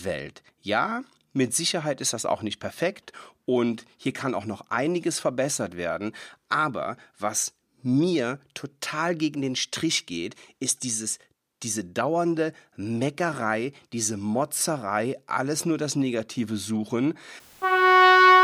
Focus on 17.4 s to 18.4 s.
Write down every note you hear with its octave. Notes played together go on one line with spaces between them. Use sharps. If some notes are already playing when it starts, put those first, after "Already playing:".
F#4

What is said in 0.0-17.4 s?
Welt. Ja, mit Sicherheit ist das auch nicht perfekt und hier kann auch noch einiges verbessert werden, aber was mir total gegen den Strich geht, ist dieses diese dauernde Meckerei, diese Motzerei, alles nur das Negative suchen.